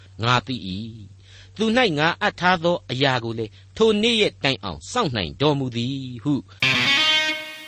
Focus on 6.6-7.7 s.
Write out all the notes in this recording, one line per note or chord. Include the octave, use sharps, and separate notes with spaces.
C3
B2
C#4
D#4